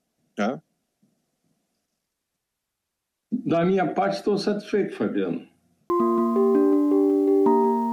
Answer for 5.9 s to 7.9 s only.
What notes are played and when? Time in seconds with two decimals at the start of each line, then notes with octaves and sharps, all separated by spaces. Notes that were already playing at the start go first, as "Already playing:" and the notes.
Already playing: F4 C6
6.00 A#3
6.18 A#3
6.36 G4
6.55 D4
6.73 D4
6.91 G4
7.10 D4
7.27 G4
7.46 A#3 A#5
7.64 A#3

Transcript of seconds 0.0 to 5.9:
Né? Da minha parte, estou satisfeito, Fabiano.